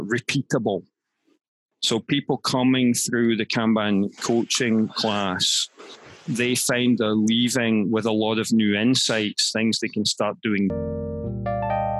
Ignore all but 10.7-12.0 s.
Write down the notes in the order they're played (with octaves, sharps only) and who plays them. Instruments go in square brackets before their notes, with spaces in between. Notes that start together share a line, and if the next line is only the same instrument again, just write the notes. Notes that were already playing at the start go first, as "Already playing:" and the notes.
Already playing: [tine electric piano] G1 F2 D#3 A3 A#4 D5
C2 A#2 G3
D5 F5
A5
D#5 G5